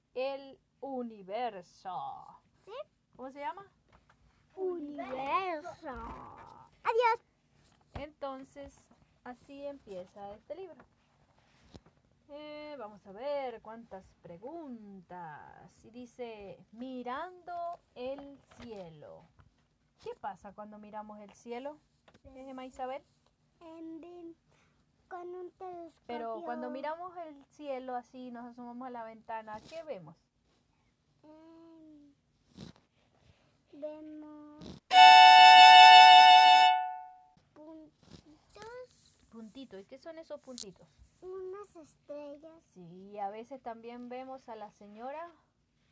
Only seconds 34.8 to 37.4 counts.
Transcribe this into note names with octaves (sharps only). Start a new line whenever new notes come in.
F#5 A5